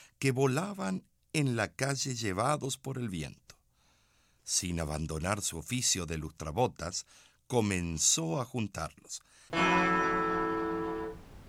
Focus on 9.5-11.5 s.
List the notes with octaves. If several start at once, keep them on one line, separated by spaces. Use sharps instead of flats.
F2 A2 E3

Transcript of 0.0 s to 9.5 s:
que volaban en la calle llevados por el viento. Sin abandonar su oficio de lustrabotas, comenzó a juntarlos,